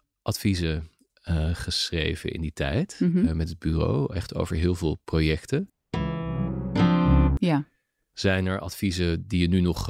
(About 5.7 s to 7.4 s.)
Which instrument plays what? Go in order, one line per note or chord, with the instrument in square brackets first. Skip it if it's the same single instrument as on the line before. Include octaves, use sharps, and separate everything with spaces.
[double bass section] C#2 [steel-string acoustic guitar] E3
[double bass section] C2 C#3 F#3
[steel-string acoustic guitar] F3 C4 D4
[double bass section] C#2